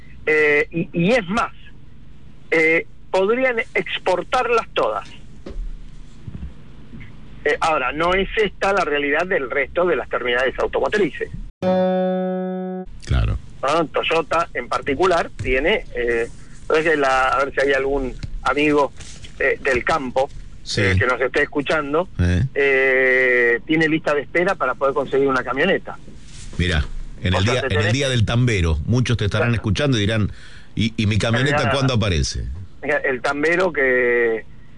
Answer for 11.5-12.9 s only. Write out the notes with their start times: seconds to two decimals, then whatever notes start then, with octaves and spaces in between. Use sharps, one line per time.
11.62 F#3